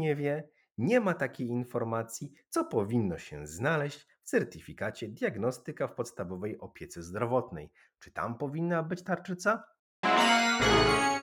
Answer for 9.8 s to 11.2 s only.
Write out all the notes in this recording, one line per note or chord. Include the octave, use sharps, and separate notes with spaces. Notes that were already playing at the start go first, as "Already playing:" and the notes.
F#3 G#3 C4 E4
A#3 F5 F#5 B6 D#7
A1 A2 C3 G#4 F#5 F#6
C#4 C#7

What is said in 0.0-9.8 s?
nie wie, nie ma takiej informacji, co powinno się znaleźć w certyfikacie diagnostyka w podstawowej opiece zdrowotnej. Czy tam powinna być tarczyca?